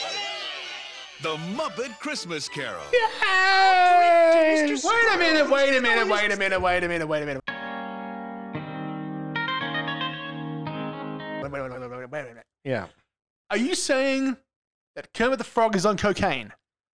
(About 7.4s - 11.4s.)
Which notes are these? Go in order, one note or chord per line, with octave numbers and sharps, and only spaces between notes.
G3 A#3 C#4 C#5
D#3 G3 C4
A#4
C5
D#3 A#3 C#4 C#5
D#5
C#5
C5
C#5
D#3 G#3 C4 D#4
C#4
D#4